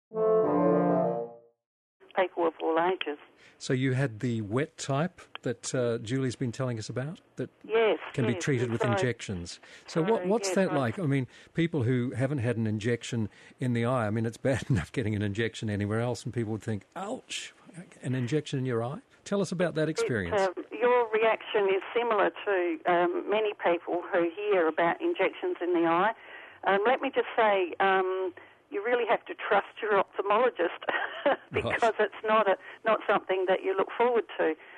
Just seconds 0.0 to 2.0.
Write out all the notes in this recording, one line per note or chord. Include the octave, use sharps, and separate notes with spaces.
F3 A3
G2 D3 F3
A2
A#2
C3
A#2